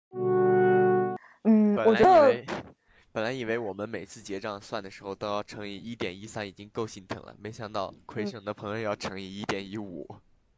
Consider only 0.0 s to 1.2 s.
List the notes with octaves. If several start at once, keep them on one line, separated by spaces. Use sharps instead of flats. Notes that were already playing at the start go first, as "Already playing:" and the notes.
B2 D3 G3 F#4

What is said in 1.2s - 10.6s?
嗯，我觉得本来以为我们每次结账算的时候都要乘以一点一三已经够心疼了，没想到魁省的朋友要乘以一点一五。